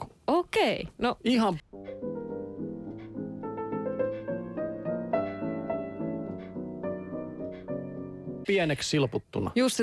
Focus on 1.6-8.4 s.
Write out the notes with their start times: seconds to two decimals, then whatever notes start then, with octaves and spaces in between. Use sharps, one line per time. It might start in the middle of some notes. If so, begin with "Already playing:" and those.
1.73 G2
1.88 C5
2.02 E3 G#3 B3 B4
2.15 A#4
2.29 G2 A#4
2.58 E3 G#3 B3
2.86 A2
3.14 E3 G#3 C4
3.43 A2 A4
3.57 A4
3.71 E3 G#3 C4 A4
3.86 C5
3.99 A2 C5
4.28 F3 A#3 C#5
4.57 A2 D#5
4.85 F3 A#3 D#5
5.13 G2 E5
5.41 E3 A3 C#4
5.70 G2 E5
5.99 E3 A3 C#4
6.27 F#2
6.55 D#3 F#3 B3
6.83 F#2 D5
7.11 D#3 F#3 B3 D#5
7.40 F#2 D#5
7.68 C#3 F#3 B3 D5
7.96 F#2
8.25 C#3 F#3 B3